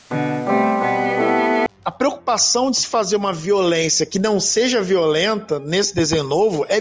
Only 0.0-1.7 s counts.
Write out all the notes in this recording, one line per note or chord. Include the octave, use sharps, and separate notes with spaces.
B2 D3
G3 A3 C4
B2 B3
A3 E4